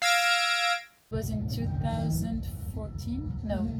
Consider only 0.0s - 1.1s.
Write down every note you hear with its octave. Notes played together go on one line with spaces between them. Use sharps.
F5 E6 G#6 A#6 D7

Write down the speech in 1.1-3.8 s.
was in 2014? No,